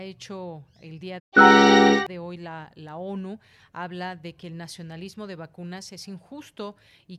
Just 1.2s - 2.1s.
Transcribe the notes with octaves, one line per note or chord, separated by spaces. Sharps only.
C#2 G4 F#5 A#5 E6 F#6 A#6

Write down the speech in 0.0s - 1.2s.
hecho el día